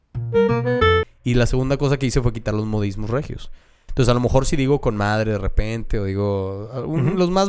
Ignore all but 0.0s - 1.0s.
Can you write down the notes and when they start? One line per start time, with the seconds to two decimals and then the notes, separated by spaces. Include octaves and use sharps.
0.15 A#2
0.34 G3 A#4
0.48 B2 A#3
0.65 B3
0.81 F2 F4 A4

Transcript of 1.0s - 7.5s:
Y la segunda cosa que hice fue quitar los modismos regios. Entonces a lo mejor si digo con madre de repente o digo algún- los más